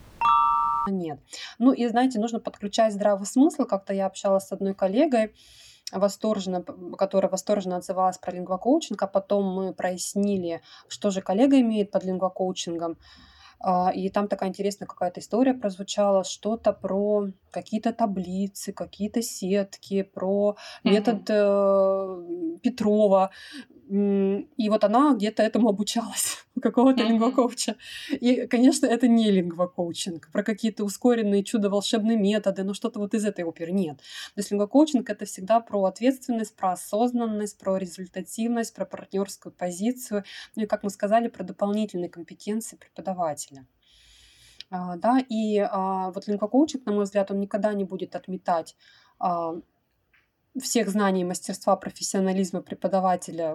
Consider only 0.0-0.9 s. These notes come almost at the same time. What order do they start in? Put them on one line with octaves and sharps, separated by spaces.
A#5 D6 E6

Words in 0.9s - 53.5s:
нет. Ну и, знаете, нужно подключать здравый смысл. Как-то я общалась с одной коллегой, восторженно, которая восторженно отзывалась про лингвокоучинг, а потом мы прояснили, что же коллега имеет под лингвокоучингом. А, и там такая интересная какая-то история прозвучала, что-то про какие-то таблицы, какие-то сетки, про метод mm-hmm. Петрова. И вот она где-то этому обучалась какого-то mm-hmm. лингвокоуча. И, конечно, это не лингвокоучинг, про какие-то ускоренные чудо-волшебные методы, но что-то вот из этой оперы нет. То есть лингвокоучинг— это всегда про ответственность, про осознанность, про результативность, про партнерскую позицию, ну и, как мы сказали, про дополнительные компетенции преподавателя. А, да, и а, вот лингвокоучинг, на мой взгляд, он никогда не будет отметать а, всех знаний, мастерства, профессионализма преподавателя